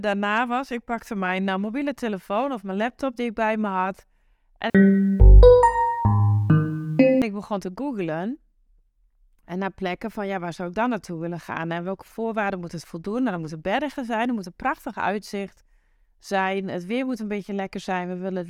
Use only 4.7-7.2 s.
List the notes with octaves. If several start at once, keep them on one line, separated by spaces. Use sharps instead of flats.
G3
G1
B4
A#5
G#2
D#3
C4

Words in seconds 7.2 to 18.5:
ik begon te googlen. En naar plekken van, ja, waar zou ik dan naartoe willen gaan? En welke voorwaarden moet het voldoen? Nou, er moeten bergen zijn, er moet een prachtig uitzicht zijn. Het weer moet een beetje lekker zijn. We willen het